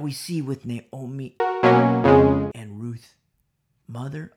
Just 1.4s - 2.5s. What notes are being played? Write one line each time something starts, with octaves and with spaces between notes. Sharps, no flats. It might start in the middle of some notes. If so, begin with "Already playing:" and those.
Already playing: F#4 A#4
B2 F#3 A#3 C#4
F2 C#3 G#3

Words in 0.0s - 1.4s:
we see with Naomi